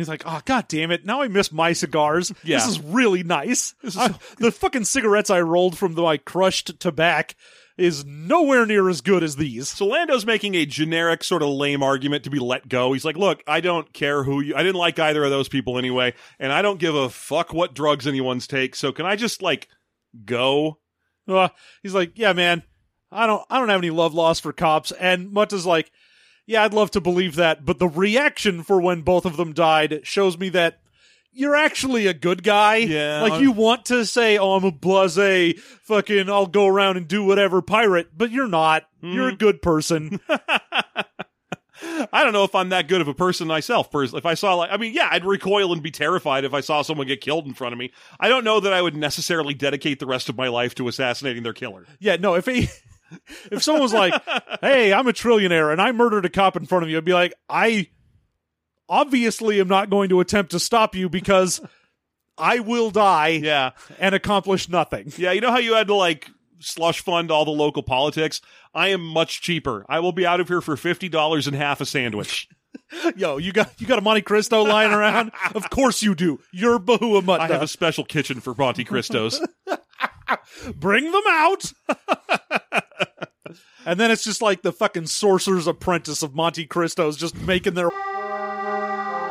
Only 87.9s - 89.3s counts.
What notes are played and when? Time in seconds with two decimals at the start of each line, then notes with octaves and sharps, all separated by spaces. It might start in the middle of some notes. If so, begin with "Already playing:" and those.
Already playing: G4
88.14 G#3
88.61 G#3
89.08 F3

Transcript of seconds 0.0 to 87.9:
He's like, oh god damn it! Now I miss my cigars. Yeah. This is really nice. This is I- the fucking cigarettes I rolled from the, my crushed tobacco is nowhere near as good as these. So Lando's making a generic sort of lame argument to be let go. He's like, "Look, I don't care who you. I didn't like either of those people anyway, and I don't give a fuck what drugs anyone's take. So can I just like go?" Uh, he's like, yeah, man, I don't, I don't have any love lost for cops. And Mutta's like, yeah, I'd love to believe that, but the reaction for when both of them died shows me that you're actually a good guy. Yeah. like you want to say, oh, I'm a blasé, fucking, I'll go around and do whatever pirate, but you're not. Hmm. You're a good person. I don't know if I'm that good of a person myself. If I saw like, I mean, yeah, I'd recoil and be terrified if I saw someone get killed in front of me. I don't know that I would necessarily dedicate the rest of my life to assassinating their killer. yeah, no, if he. If someone was like, "Hey, I'm a trillionaire and I murdered a cop in front of you," I'd be like, "I obviously am not going to attempt to stop you because I will die Yeah, and accomplish nothing. yeah. You know how you had to like slush fund all the local politics? I am much cheaper. I will be out of here for fifty dollars and half a sandwich. Yo, you got you got a Monte Cristo lying around? of course you do. You're Bahua Mutt. I have a special kitchen for Monte Cristos. Bring them out. And then it's just like the fucking sorcerer's apprentice of Monte Cristo's just making their